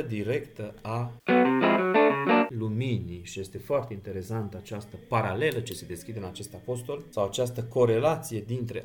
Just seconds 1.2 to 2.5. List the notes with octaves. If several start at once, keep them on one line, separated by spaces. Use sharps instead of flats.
F#3 B3
C3
F3 G#3 C4 E4
F#3
A3 D4
C#3
F#3 A#3 D4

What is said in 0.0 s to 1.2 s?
directă a